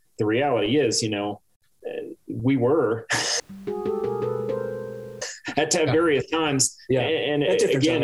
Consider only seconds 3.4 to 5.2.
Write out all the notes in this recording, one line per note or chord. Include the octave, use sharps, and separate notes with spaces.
G3
G#3 F#4 G#4
G#3 G4 A4
B2 G#4 A#4
B2 A4 B4
G#3
A#4 C5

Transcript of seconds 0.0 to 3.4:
the reality is, you know, we were